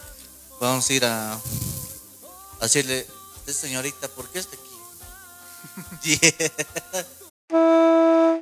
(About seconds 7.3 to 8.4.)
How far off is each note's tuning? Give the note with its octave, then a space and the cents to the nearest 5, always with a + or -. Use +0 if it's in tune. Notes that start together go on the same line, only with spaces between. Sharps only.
E4 -10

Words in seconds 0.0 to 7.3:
Vamos a ir a, a decirle, "Usted, señorita, ¿por qué está aquí? Yeah.